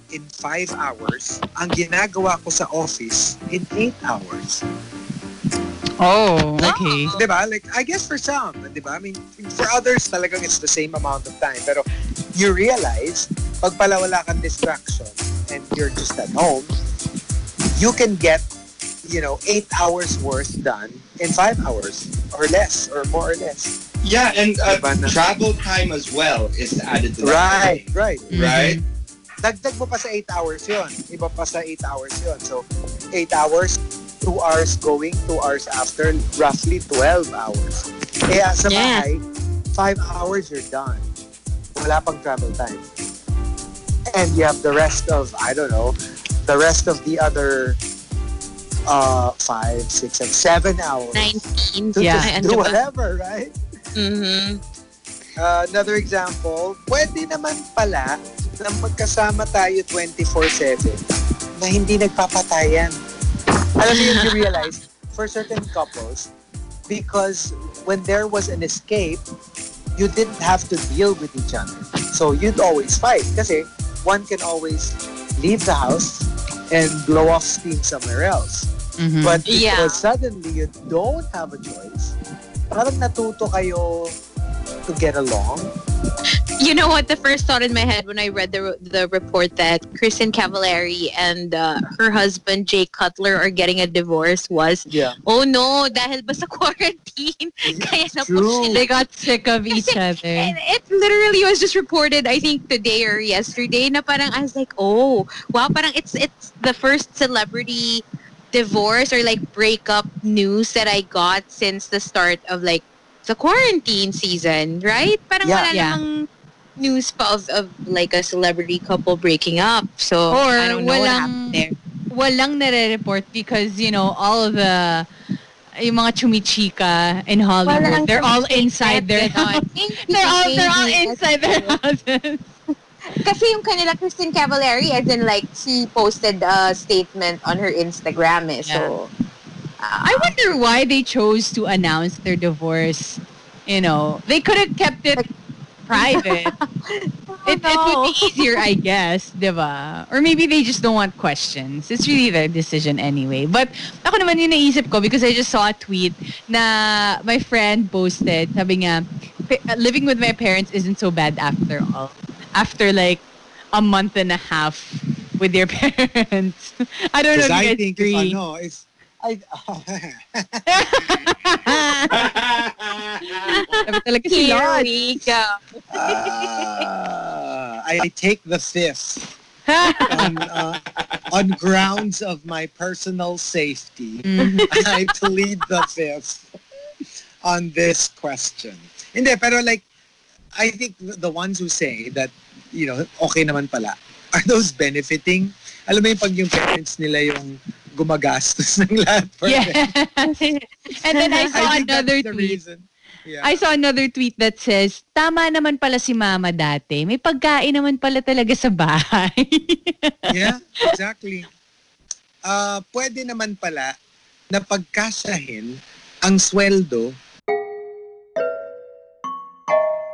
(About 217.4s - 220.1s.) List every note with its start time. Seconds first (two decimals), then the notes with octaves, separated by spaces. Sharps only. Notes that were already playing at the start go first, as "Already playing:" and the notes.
217.48 G#4 F5 G5
218.36 B4 C#5 E5
219.24 C#6
219.68 D#5 E5 F#5 G#5 A#5 C#6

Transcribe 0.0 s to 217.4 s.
in 5 hours ang ginagawa ko sa office in 8 hours. Oh, okay. Diba? Like, I guess for some, diba? I mean, for others, talagang it's the same amount of time. Pero you realize, pag pala wala kang distraction and you're just at home, you can get, you know, eight hours worth done in five hours or less or more or less. Yeah, and uh, Diba travel time as well is added to that. Right, right. Right? Dagdag mo pa sa 8 hours yon Iba pa sa 8 hours yon So, 8 hours, 2 hours going, 2 hours after, roughly 12 hours. Kaya sa Yeah. bahay, 5 hours you're done. Wala pang travel time. And you have the rest of, I don't know, the rest of the other uh, 5, 6, and 7 hours 19. to Yeah. just Ano do ba? whatever, right? Mhm. Uh, another example, pwede naman pala na magkasama tayo 24-7 na hindi nagpapatayan. Alam yun, you realize, for certain couples, because when there was an escape, you didn't have to deal with each other. So you'd always fight kasi one can always leave the house and blow off steam somewhere else. Mhm. But Yeah. because suddenly you don't have a choice, parang natuto kayo to get along. You know what? The first thought in my head when I read the the report that Kristen Cavallari and uh, her husband Jay Cutler are getting a divorce was, Yeah. oh no, dahil ba sa quarantine? Kaya na po they got sick of each And other. it literally was just reported, I think today or yesterday, na parang I was like, oh, wow, parang it's it's the first celebrity divorce or like breakup news that I got since the start of like the quarantine season, right? Parang Yeah. wala Yeah. namang news pa of, of like a celebrity couple breaking up. So Or I don't know what walang- happened there. Walang nare-report because, you know, all of the yung mga chumichika in Hollywood, they're all inside their ganon. they're all they're all inside their houses. Kasi yung kanila Kristen Cavallari, as in like, she posted a statement on her Instagram eh. So, I wonder why they chose to announce their divorce. You know, they could have kept it private. it, it would be easier, I guess, diba? Or maybe they just don't want questions. It's really their decision anyway. But ako naman yung naisip ko because I just saw a tweet na my friend posted. Sabi nga, uh, living with my parents isn't so bad after all. After like a month and a half with your parents. I don't know Because if you I guys think agree. if ano, if I, Sabi talaga si Here we go. Ah, I take the fifth on, uh, on grounds of my personal safety. Mhm. I plead the fifth on this question. Hindi, pero like, I think the ones who say that, you know, okay naman pala, are those benefiting? Alam mo yung pag yung parents nila yung gumagastos ng lahat for them. Yes. and then I saw I another tweet. reason. Yeah. I saw another tweet that says, tama naman pala si mama dati. May pagkain naman pala talaga sa bahay. yeah, exactly. Uh, pwede naman pala na pagkasahin ang sweldo